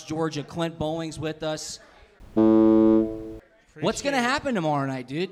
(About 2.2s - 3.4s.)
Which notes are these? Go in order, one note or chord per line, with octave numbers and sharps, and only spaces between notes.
A2